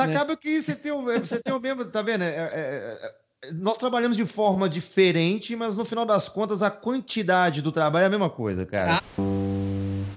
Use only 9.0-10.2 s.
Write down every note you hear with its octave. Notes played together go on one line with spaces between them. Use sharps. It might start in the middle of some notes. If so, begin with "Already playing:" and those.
G2